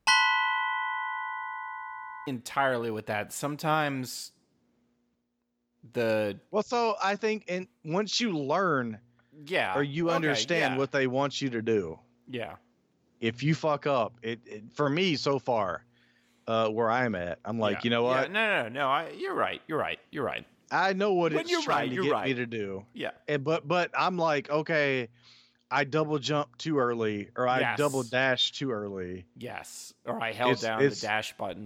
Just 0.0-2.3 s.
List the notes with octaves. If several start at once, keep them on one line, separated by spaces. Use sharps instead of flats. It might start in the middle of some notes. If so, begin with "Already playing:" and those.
A5 B5 C6 F#6 B6 G7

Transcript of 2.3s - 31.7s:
entirely with that. Sometimes the Well, so I think, and once you learn yeah, or you okay, understand yeah, what they want you to do, yeah, if you fuck up, it, it for me so far, uh, where I'm at, I'm like, yeah. you know Yeah, what? no, no, no. I, you're right. You're right. You're right. I know what When it's you're trying right, to get right. me to do. Yeah. And but but I'm like, okay, I double jump too early, or I Yes. double dash too early. Yes. Or I held It's- down it's- the dash button